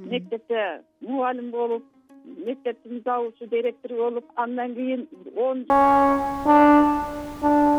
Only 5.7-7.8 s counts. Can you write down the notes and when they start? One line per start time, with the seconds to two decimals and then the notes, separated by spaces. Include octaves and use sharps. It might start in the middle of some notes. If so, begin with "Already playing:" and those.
Already playing: C#4
6.46 D4
7.43 D4